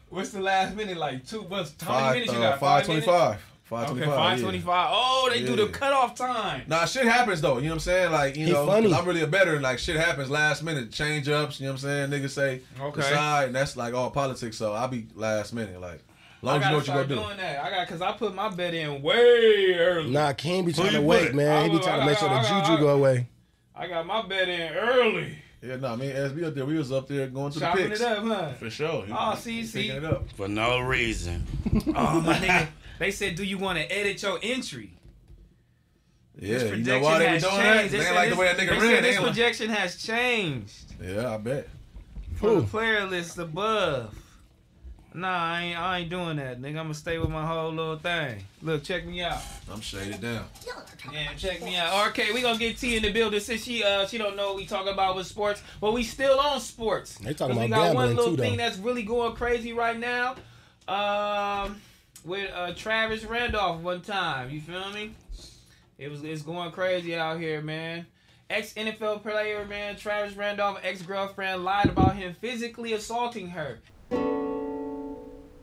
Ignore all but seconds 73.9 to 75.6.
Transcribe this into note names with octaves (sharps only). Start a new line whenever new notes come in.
B3 C#4 D4 A4